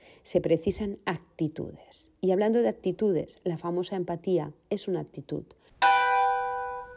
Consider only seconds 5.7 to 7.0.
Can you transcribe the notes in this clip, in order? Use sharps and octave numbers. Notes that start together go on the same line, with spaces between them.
B4 G5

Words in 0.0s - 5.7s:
Se precisan actitudes. Y hablando de actitudes, la famosa empatía es una actitud,